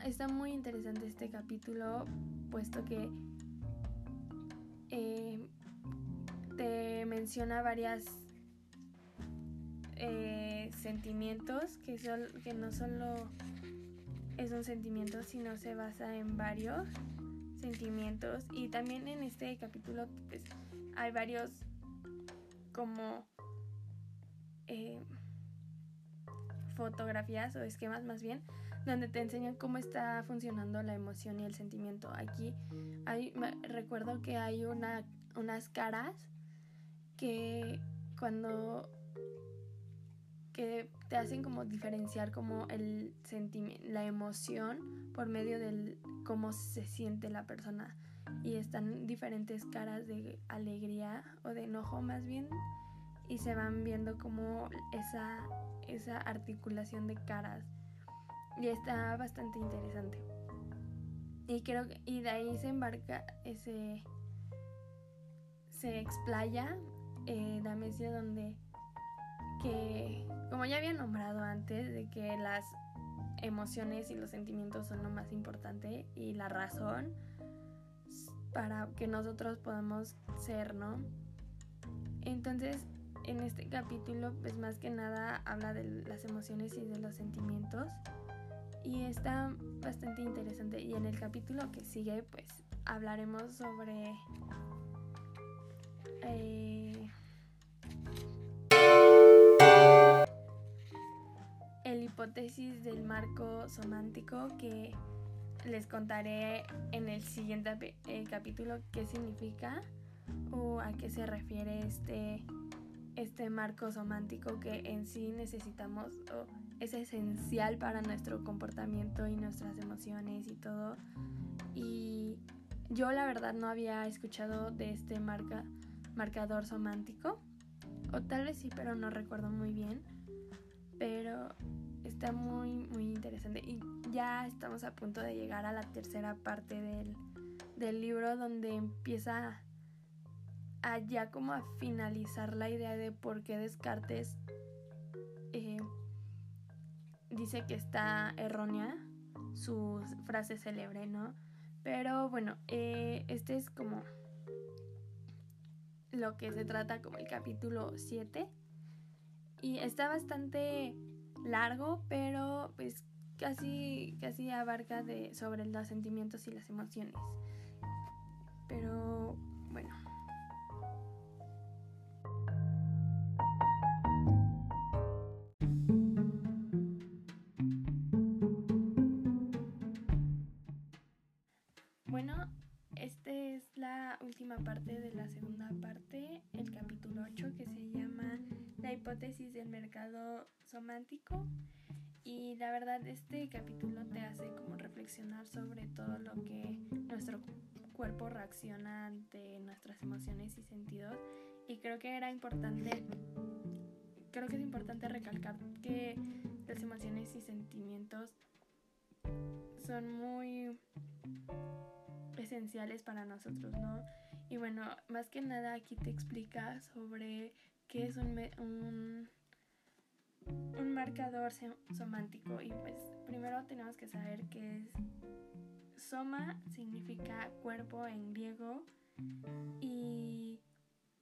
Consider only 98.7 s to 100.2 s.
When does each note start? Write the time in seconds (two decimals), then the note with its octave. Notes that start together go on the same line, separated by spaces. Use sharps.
98.71 F4 A4 D5 F#5
99.59 C#3 D4 G4 F#5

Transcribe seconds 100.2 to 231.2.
el hipótesis del marco somántico que les contaré en el siguiente eh, capítulo qué significa o a qué se refiere este, este marco somántico que en sí necesitamos o es esencial para nuestro comportamiento y nuestras emociones y todo. Y yo la verdad no había escuchado de este marca, marcador somántico. O tal vez sí, pero no recuerdo muy bien. Pero está muy, muy interesante. Y ya estamos a punto de llegar a la tercera parte del, del libro donde empieza a como a finalizar la idea de por qué Descartes eh, dice que está errónea su frase célebre, ¿no? Pero bueno, eh, este es como lo que se trata como el capítulo 7. Y está bastante largo, pero pues casi, casi abarca de, sobre los sentimientos y las emociones. Pero bueno. última parte de la segunda parte, hipótesis del mercado somántico. Y la verdad, este capítulo te hace como reflexionar sobre todo lo que nuestro cuerpo reacciona ante nuestras emociones y sentidos. Y creo que era importante, creo que es importante recalcar que las emociones y sentimientos son muy esenciales para nosotros, ¿no? Y bueno, más que nada aquí te explica sobre qué es un, un, un marcador somántico. Y pues primero tenemos que saber qué es soma, significa cuerpo en griego. Y